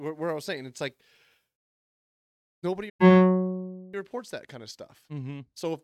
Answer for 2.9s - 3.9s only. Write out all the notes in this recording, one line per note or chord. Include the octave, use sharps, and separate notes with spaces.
F#3